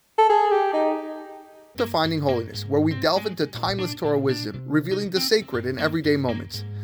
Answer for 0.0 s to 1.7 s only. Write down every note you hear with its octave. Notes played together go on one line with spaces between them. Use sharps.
A4
G#4
G4
D#4